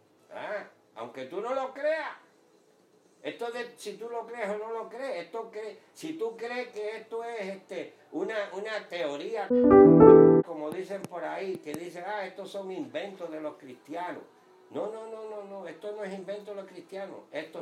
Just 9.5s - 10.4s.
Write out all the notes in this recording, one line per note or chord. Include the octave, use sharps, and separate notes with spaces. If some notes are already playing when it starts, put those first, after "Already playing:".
Already playing: B3
D4
G4
E3
A4
G4